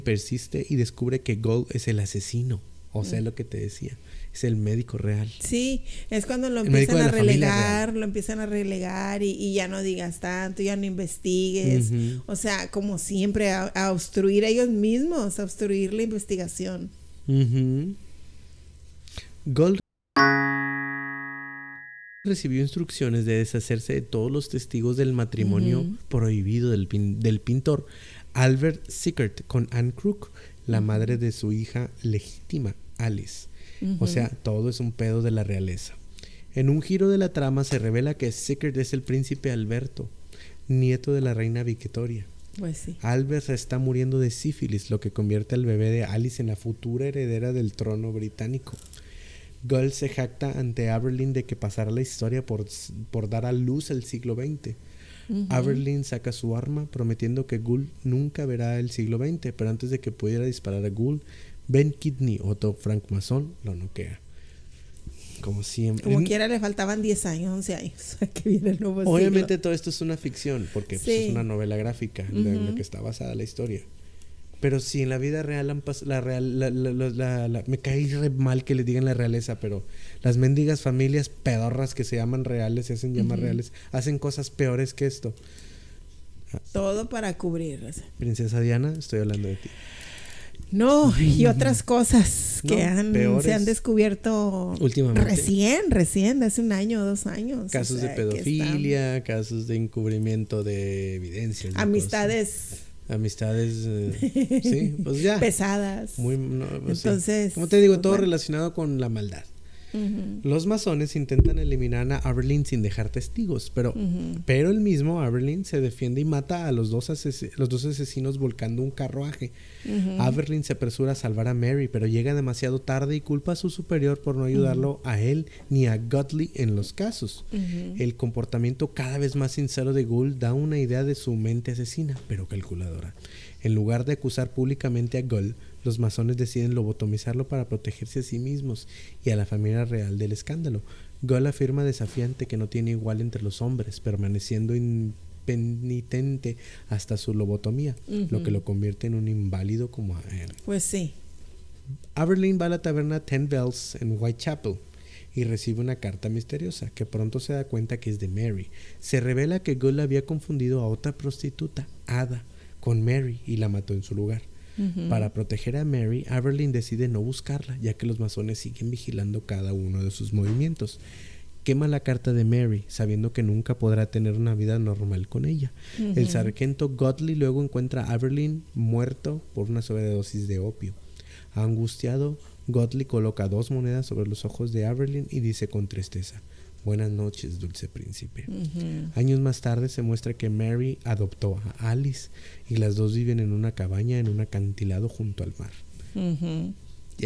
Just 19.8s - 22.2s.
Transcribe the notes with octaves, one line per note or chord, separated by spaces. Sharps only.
C#3 C#6 F#6 G#6 A#6 B6